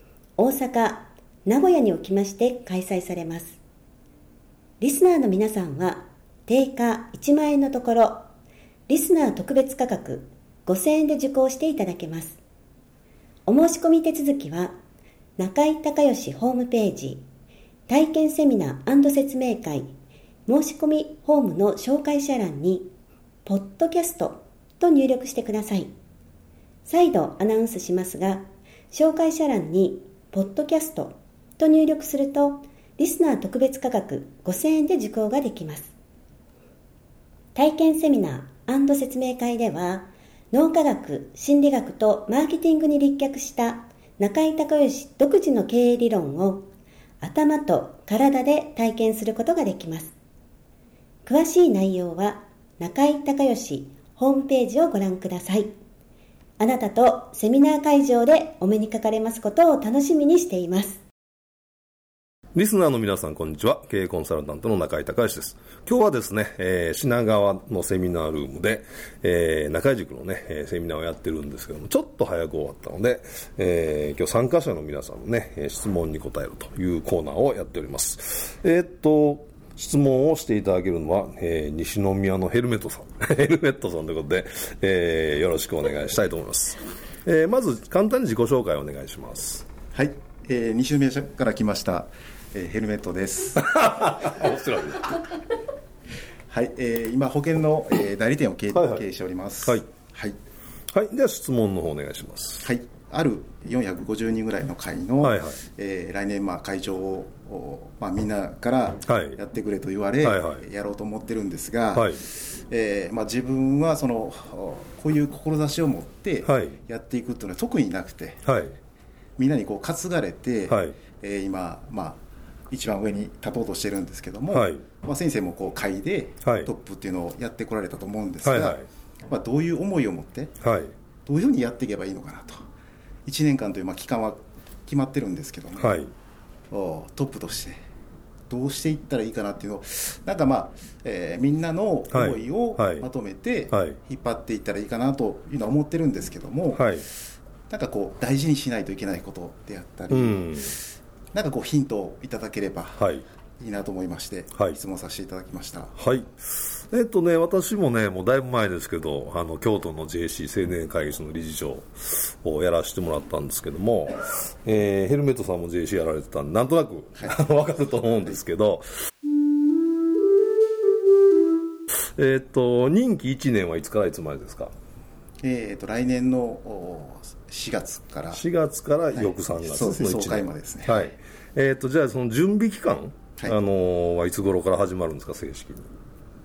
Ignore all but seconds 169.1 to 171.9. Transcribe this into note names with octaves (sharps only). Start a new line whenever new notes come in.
D4
E4
A4
G4
A4
A4
G4
G4
G4
E4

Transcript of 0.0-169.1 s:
大阪、名古屋におきまして開催されます。リスナーの皆さんは 定価1万円のところ リスナー特別価格 5000円で受講していただけます。お申し込み手続きは、中井隆義ホームページ、体験セミナー説明会、申し込みホームの紹介者欄に、ポッドキャストと入力してください。再度アナウンスしますが、紹介者欄に、ポッドキャストと入力すると、リスナー特別価格5000円で受講ができます。体験セミナー説明会では、脳科学、心理学とマーケティングに立脚した中井隆義独自の経営理論を頭と体で体験することができます。詳しい内容は中井隆義ホームページをご覧ください。あなたとセミナー会場でお目にかかれますことを楽しみにしています。リスナーの皆さん、こんにちは。経営コンサルタントの中井隆義です。今日はですね、えー、品川のセミナールームで、えー、中井塾のね、えー、セミナーをやってるんですけども、ちょっと早く終わったので、えー、今日参加者の皆さんのね、質問に答えるというコーナーをやっております。えー、っと、質問をしていただけるのは、えー、西宮のヘルメットさん。ヘルメットさんということで、えー、よろしくお願いしたいと思います。えー、まず、簡単に自己紹介をお願いします。はい。えー、西宮から来ました。えー、ヘルメットです。はい、えー、今保険の、えー、代理店を経,、営しております。はい。はい、はい、では質問の方お願いします。はい。ある450人ぐらいの会の、はいはい、えー、来年まあ会長を、まあ、みんなから やってくれと言われ、はいはい、やろうと思ってるんですが、はい。えーまあ、自分はそのこういう志を持ってやっていくっていうのは特になくて、はい、みんなにこう担がれて、はい。えー、今、まあ、一番上に立とうとしてるんですけども、はい、まあ、先生もこう会でトップっていうのをやってこられたと思うんですが、はいはい、まあ、どういう思いを持って、はい、どういうふうにやっていけばいいのかなと。1年間というまあ期間は 決まってるんですけども、はい、トップとしてどうしていったらいいかなっていうのをなんかまあ、えー、みんなの思いをまとめて引っ張ってい。ったらい。いかなというのは思ってるんですけども、はい、なんかこう大事にしないといけないことであったり、うんなんかこうヒントをいただければ、はい、いいなと思いまして、はい、質問させていただきました。はい。えっとね、私もね、もうだいぶ前ですけど、あの、京都の JC 青年会議所の理事長 をやらせてもらったんですけども、えー、ヘルメットさんも JC やられてたんで、なんとなく、はい、 わかると思うんですけど、